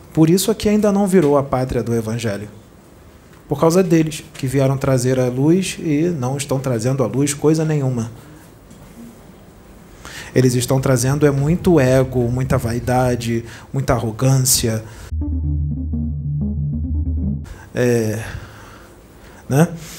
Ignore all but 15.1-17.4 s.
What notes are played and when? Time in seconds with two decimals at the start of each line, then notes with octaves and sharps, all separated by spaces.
15.11 D#2
15.21 D4
15.27 D#2
15.32 C4
15.43 D3 D4
15.59 D3
15.71 A#3
15.76 D#2 C4
15.93 D3 A#3
16.08 D3
16.25 D3
16.40 D#2 G#3
16.57 D3
16.73 D#2 A#3
16.84 C4
16.89 D#2
16.95 D4
17.06 D#2 C4
17.17 C4
17.22 D3 G3
17.27 G#3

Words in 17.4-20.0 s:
é, né?